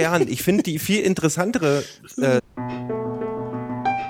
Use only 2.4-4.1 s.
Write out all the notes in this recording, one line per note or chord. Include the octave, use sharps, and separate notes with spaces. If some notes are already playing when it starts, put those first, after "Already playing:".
B2
B2
A3
B2
A3
B2
B2
B2
G5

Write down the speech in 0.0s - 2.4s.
Jahren. Ich finde die viel interessantere, äh,